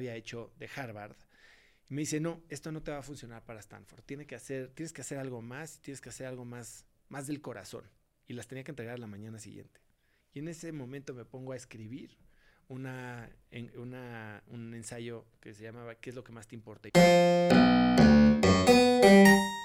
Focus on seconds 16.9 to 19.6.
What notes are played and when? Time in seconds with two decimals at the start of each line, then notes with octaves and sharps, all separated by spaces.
16.95 F3
17.51 B1
17.98 D2
18.43 F#2
18.67 B3
19.03 G3
19.25 A#5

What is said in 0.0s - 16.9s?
había hecho de Harvard. Me dice, no, esto no te va a funcionar para Stanford. Tiene que hacer, tienes que hacer algo más, tienes que hacer algo más, más del corazón. Y las tenía que entregar la mañana siguiente. Y en ese momento me pongo a escribir una, en- una- un ensayo que se llamaba ¿Qué es lo que más te importa